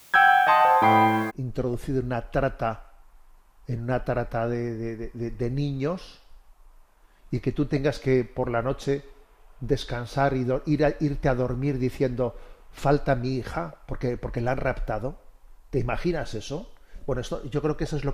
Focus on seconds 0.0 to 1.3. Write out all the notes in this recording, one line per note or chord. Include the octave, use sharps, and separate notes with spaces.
F#5 G5 E6 G6 G#6
D#5 F#5 A5 C6 D#6
C5
A2 G5 B5 C7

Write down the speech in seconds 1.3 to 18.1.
introducido una trata en una trata de, de- niños y que tú tengas que por la noche descansar y ir irte a dormir diciendo falta mi hija porque, porque la han raptado? ¿Te imaginas eso? Bueno, yo creo que eso es lo